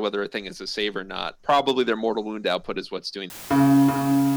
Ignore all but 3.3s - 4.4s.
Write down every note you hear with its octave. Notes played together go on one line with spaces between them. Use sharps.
C#3
C#3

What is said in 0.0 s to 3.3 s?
whether a thing is a save or not. Probably their mortal wound output is what's doing